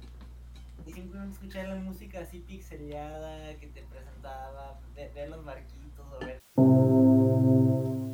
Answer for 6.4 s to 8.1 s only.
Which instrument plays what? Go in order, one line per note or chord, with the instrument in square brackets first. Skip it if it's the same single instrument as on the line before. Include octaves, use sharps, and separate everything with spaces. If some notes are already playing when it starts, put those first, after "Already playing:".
[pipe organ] A2 [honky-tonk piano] C3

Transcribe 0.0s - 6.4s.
Y simplemente escuchar la música así pixelada que te presentaba, ver los barquitos o ver